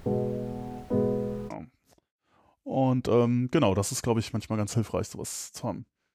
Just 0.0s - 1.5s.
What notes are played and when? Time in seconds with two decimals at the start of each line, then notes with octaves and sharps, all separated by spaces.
0.06 B2 G#3 B3
0.90 B2 G#3 B3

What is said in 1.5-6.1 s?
Genau. Und ähm, genau, das ist, glaube ich, manchmal ganz hilfreich, sowas zu haben.